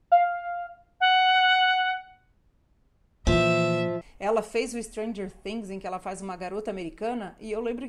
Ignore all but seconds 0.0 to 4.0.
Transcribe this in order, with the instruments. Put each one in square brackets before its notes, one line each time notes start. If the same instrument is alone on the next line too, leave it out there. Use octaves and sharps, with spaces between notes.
[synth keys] F5
[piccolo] F#5
[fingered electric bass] A#2 [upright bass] E3 [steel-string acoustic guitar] F3 [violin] E5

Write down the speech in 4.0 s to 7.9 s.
Ela fez o Stranger Things, em que ela faz uma garota americana, e eu lembro